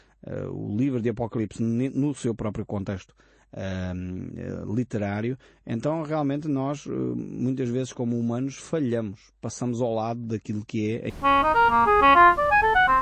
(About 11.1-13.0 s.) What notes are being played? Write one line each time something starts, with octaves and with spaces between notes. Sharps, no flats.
C#4
D#4
A#4
A#3
G#4
C#4
F4
D5
G#5
A4
F#5
C4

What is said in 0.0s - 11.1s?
uh, o livro de Apocalipse no seu próprio contexto, uh, literário, então realmente nós, muitas vezes como humanos, falhamos, passamos ao lado daquilo que é a